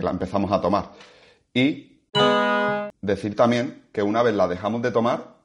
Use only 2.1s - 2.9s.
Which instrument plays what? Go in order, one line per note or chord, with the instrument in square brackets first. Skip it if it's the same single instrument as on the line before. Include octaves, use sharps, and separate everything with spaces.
[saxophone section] G#3 [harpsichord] B3 B5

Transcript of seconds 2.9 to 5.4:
decir también que una vez la dejamos de tomar,